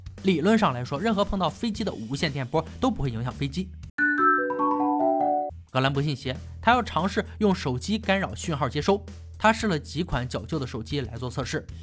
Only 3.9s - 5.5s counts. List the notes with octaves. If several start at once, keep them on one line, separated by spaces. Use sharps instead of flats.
D4 F#6 A6
F#4 E6 G6
B4
B5
D4 A5 C#6
B5
D4 F#5 A5
F#4 E5 G5
D5 F#5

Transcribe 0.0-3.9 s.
理论上来说，任何碰到飞机的无线电波都不会影响飞机。